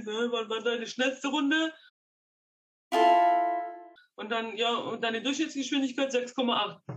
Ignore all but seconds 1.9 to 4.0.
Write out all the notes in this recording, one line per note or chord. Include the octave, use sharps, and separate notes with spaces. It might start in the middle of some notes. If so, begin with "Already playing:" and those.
E4 F4 G#4 A4